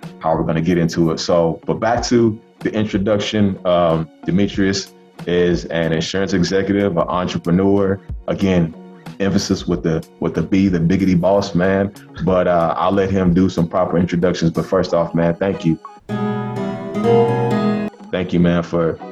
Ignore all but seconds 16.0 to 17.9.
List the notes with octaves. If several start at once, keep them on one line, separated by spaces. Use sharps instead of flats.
B2 G3 G#3
E2 G3
G#3
B2 G3 A#3
C#4
E2 G#3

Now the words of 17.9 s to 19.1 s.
thank you, man, for